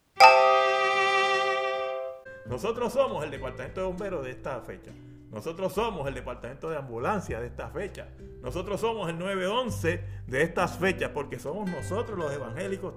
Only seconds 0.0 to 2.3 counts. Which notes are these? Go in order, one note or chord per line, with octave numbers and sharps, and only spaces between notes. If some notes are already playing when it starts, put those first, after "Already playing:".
G4 C5 E5 G5 A5 D#6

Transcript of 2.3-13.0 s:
Nosotros somos el departamento de bomberos de esta fecha. Nosotros somos el departamento de ambulancia de esta fecha. Nosotros somos el 911 de estas fechas porque somos nosotros los evangélicos.